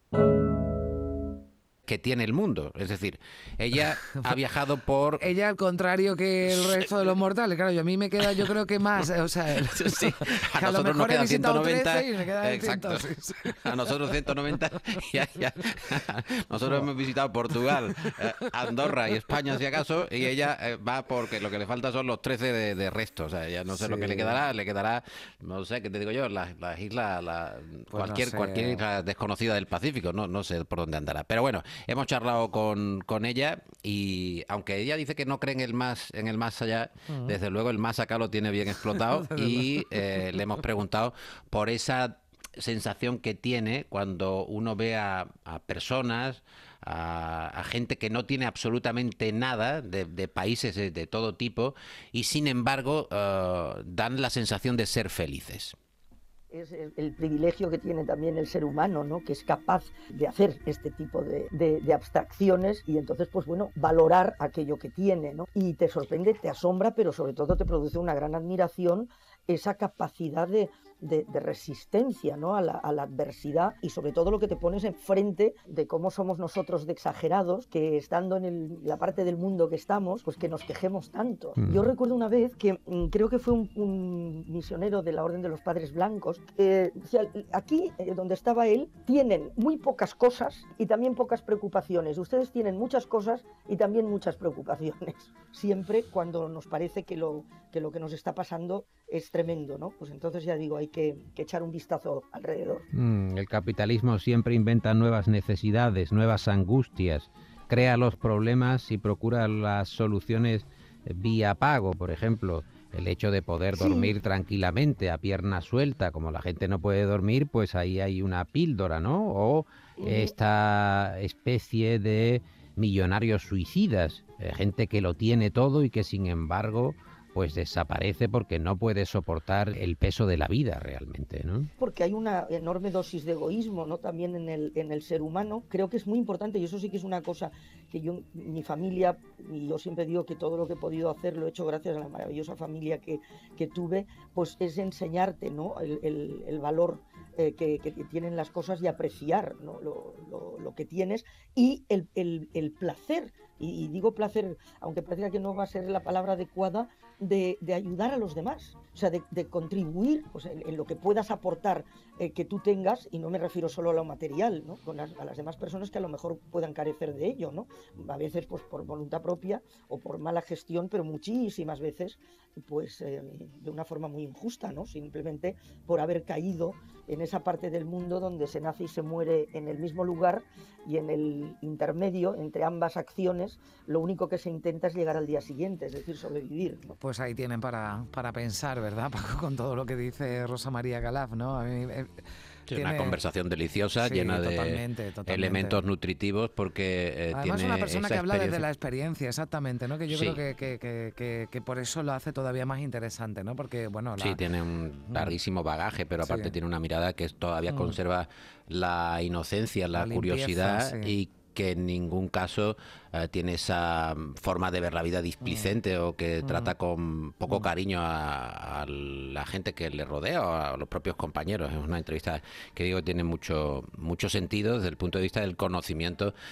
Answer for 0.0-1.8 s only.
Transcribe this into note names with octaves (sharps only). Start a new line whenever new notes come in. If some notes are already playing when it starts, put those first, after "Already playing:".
A1 D#2 G#3 C#4 B4 E5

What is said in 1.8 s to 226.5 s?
que tiene el mundo. Es decir, ella ha viajado por... Ella al contrario que el resto de los mortales, claro, yo a mí me queda yo creo que más, o sea, Sí, a nosotros nos quedan visitado 190. 13 y me exacto. 100, sí, sí. A nosotros 190. ya, ya. Nosotros hemos visitado Portugal, eh, Andorra y España, si acaso, y ella eh, va porque lo que le falta son los 13 de, de resto. O sea, ella no sé lo que le quedará, le quedará, no sé, ¿qué te digo yo? Las, las islas, la- cualquier, Pues sé. Cualquier isla desconocida del Pacífico, no, no sé por dónde andará. Pero bueno, hemos charlado con, con ella y aunque ella dice que no cree en el más, en el más allá, desde luego el más acá lo tiene bien explotado y eh, le hemos preguntado por esa sensación que tiene cuando uno ve a, a personas, a, a gente que no tiene absolutamente nada de, de países de, de todo tipo y sin embargo eh, dan la sensación de ser felices. Es el, privilegio que tiene también el ser humano, ¿no? que es capaz de hacer este tipo de, de- de abstracciones y entonces, pues bueno, valorar aquello que tiene. ¿no? Y te sorprende, te asombra, pero sobre todo te produce una gran admiración esa capacidad de, de- de resistencia ¿no? a, la, a la adversidad y sobre todo lo que te pones enfrente de cómo somos nosotros de exagerados, que estando en el- la parte del mundo que estamos, pues que nos quejemos tanto. Yo recuerdo una vez que mm, creo que fue un, un misionero de la Orden de los Padres Blancos, eh, decía, aquí eh, donde estaba él, tienen muy pocas cosas y también pocas preocupaciones. Ustedes tienen muchas cosas y también muchas preocupaciones. Siempre cuando nos parece que lo que, lo que nos está pasando es tremendo, ¿no? Pues entonces ya digo, hay que, que echar un vistazo alrededor. Mm, el capitalismo siempre inventa nuevas necesidades, nuevas angustias, crea los problemas y procura las soluciones vía pago, por ejemplo. El hecho de poder Sí. dormir tranquilamente a pierna suelta, como la gente no puede dormir, pues ahí hay una píldora, ¿no? O esta especie de millonarios suicidas, eh, gente que lo tiene todo y que sin embargo pues desaparece porque no puede soportar el peso de la vida realmente, ¿no? porque hay una enorme dosis de egoísmo ¿no? también en el, en el ser humano. Creo que es muy importante y eso sí que es una cosa que yo, mi familia, y yo siempre digo que todo lo que he podido hacer lo he hecho gracias a la maravillosa familia que, que tuve, pues es enseñarte ¿no? el, el- el valor eh, que, tienen las cosas y apreciar lo, que tienes y el, el placer y, digo placer, aunque parezca que no va a ser la palabra adecuada, de, ayudar a los demás, o sea, de, contribuir pues, en, lo que puedas aportar eh, que tú tengas, y no me refiero solo a lo material, ¿no? Con las, a las demás personas que a lo mejor puedan carecer de ello, ¿no? A veces pues por voluntad propia o por mala gestión, pero muchísimas veces pues eh, de una forma muy injusta, ¿no? Simplemente por haber caído en esa parte del mundo donde se nace y se muere en el mismo lugar y en el intermedio entre ambas acciones lo único que se intenta es llegar al día siguiente, es decir, sobrevivir. Pues ahí tienen para, para pensar, ¿verdad, Paco? Con todo lo que dice Rosa María Galaf, ¿no? Eh, una conversación deliciosa, llena de elementos nutritivos, porque eh, Además, una persona que habla desde la experiencia, exactamente, ¿no? Que yo creo que, que, que, por eso lo hace todavía más interesante, ¿no? Porque, bueno... Sí, tiene un mm. larguísimo bagaje, pero aparte tiene una mirada que todavía mm. conserva la inocencia, la, curiosidad y que en ningún caso eh, tiene esa forma de ver la vida displicente o que mm. trata con poco mm. cariño a, la gente que le rodea o a los propios compañeros. Es una entrevista que digo tiene mucho, mucho sentido desde el punto de vista del conocimiento